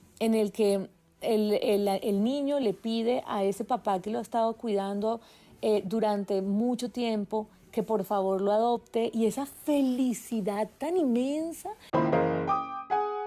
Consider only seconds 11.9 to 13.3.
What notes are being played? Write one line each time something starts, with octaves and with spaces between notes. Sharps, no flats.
C#2 A#2 D#3 E4 C5 B5
F#1 E3 A#4 C5 D#5 F5
G5 D6 D#6
G#4 F#5 G#5